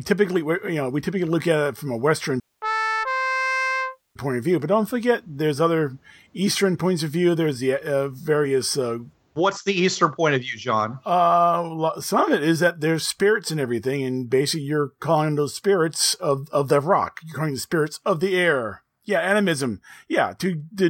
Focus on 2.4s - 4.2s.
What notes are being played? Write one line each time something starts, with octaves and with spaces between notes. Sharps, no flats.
A4
C5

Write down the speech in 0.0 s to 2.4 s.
typically we, you know we typically look at it from a Western